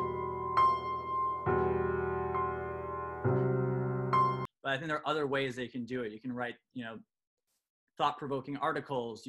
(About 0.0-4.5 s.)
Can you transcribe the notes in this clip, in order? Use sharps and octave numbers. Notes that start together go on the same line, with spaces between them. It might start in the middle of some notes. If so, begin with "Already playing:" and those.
Already playing: E2 B2 G3 B5 C6
C6
E2 B2 G3
C6
C2 C3 F#3
C6